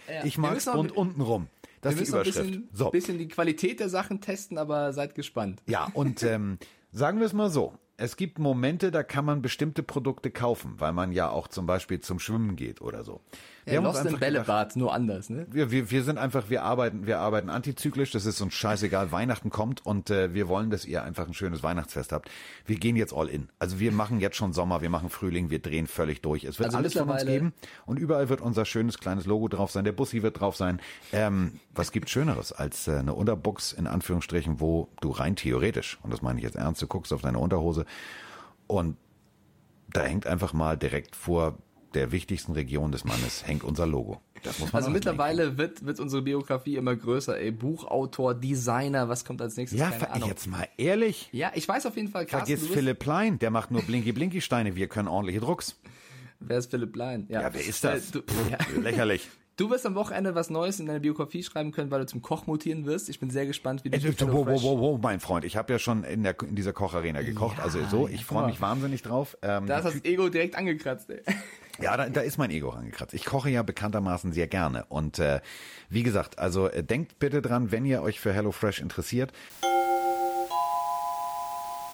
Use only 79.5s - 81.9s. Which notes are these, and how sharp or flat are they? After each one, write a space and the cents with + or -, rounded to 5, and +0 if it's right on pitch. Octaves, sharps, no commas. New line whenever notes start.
F4 +0 C5 +40 G5 +0
F5 +0 G#5 +0 B5 +20